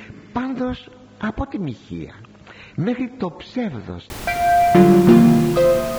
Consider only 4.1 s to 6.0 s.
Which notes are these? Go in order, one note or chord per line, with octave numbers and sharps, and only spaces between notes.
F5 G6 B6 D7
D3 F#3 G3 F4
C3 D#3 E3 A#3 F4
C5 E5 D#6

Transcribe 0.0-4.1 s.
πάντως από τη μοιχεία μέχρι το ψεύδος